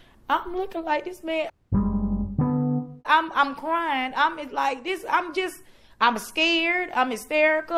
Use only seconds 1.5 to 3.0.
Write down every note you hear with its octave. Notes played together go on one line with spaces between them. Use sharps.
F#1 G3 G#3
D3 B3